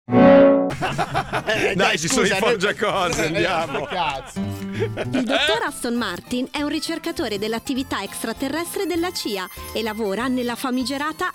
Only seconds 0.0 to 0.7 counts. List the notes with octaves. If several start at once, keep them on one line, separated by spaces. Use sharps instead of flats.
B2 F#3 A3 C#4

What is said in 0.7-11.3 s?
Eh, Dai, ci sono i forgiacose, eh, andiamo. Cazzo. Il dottor Aston Martin è un ricercatore dell'attività extraterrestre della CIA e lavora nella famigerata